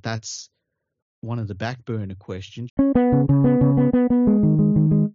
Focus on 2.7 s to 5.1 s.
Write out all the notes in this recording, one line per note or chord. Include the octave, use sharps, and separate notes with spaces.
C#4
B3
C#3
C#3
B3
C#3
B3
B3
B3
G#3
D#3
G#3
D#3
G#3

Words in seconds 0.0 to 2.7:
that's one of the back burner questions.